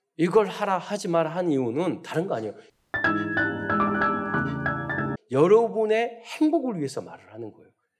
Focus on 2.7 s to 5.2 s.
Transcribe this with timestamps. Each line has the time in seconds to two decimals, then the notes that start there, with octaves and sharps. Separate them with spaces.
2.94 A6
3.04 G#2 E3 G#3 E6 G#6
3.37 F#6 A6
3.69 G#2 E3 G#3 E6 G#6
3.80 D6
3.87 E6
3.94 F#6
4.01 E6 G#6
4.33 E2 C#3 E3 A3 D6 F#6
4.66 E6 G#6
4.90 A6
4.98 C#3 E3 A3 E6 G#6